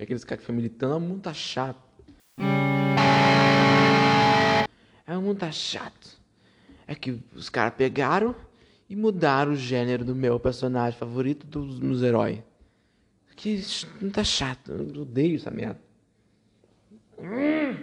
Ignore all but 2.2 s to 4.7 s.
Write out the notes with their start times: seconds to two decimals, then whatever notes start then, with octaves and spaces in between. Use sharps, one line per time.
2.40 C#3 G3
2.97 A3 C#4